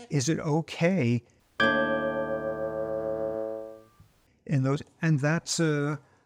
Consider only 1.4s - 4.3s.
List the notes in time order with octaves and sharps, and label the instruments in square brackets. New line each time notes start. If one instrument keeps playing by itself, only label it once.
[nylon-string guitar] D#2 D4 [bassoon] A2 [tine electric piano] D6 G6 G#6